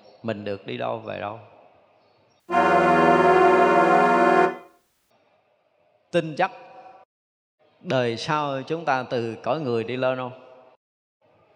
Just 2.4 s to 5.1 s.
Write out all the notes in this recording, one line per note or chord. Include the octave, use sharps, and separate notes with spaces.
E2 F#3 F4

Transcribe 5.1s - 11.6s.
Tin chắc đời sau chúng ta từ cõi người đi lên không?